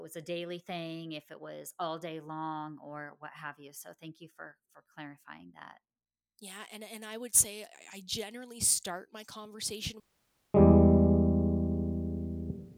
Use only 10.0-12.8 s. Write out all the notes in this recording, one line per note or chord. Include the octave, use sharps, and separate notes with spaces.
E2 G3 G#3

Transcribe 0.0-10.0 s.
was a daily thing, if it was all day long or what have you. So thank you for for clarifying that. Yeah, and, and I would say I generally start my conversation